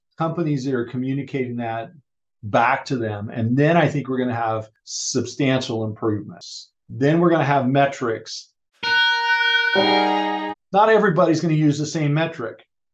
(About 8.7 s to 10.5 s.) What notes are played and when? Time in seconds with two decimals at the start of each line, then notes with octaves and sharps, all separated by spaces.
8.84 A#4 F#6
9.75 G3 D#4 G#4 F#5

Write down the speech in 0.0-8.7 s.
companies that are communicating that back to them. And then I think we're going to have substantial improvements. Then we're going to have metrics